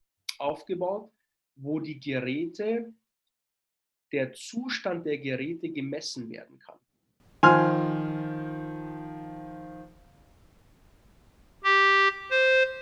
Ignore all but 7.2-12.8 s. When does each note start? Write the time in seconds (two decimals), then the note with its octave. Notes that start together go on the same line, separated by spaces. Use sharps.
7.43 D#3 F3 G#5 C6 F6
11.64 G4
12.31 C5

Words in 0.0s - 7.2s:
aufgebaut, wo die Geräte, der Zustand der Geräte gemessen werden kann.